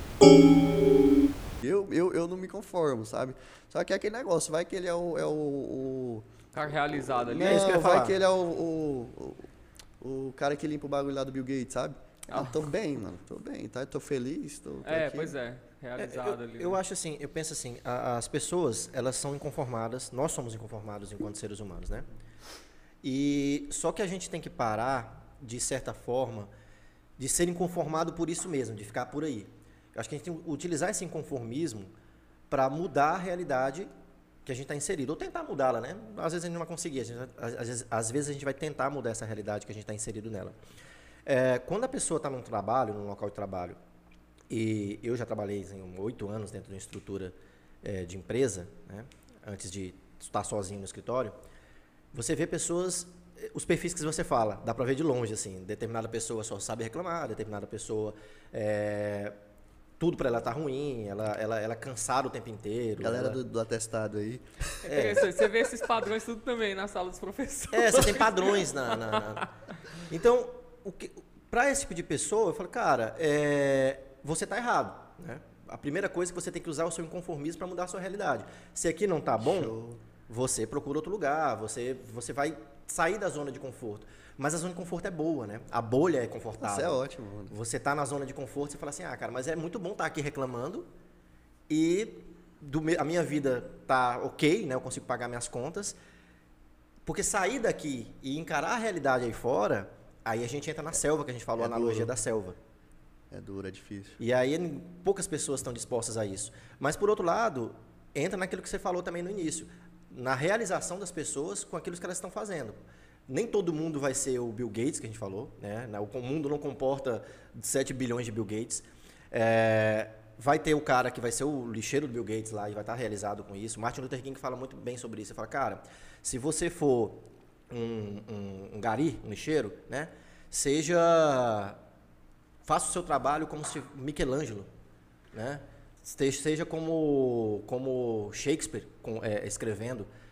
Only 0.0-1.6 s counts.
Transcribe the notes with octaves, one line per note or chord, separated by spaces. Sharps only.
E3 C#4 D4 G4 G#4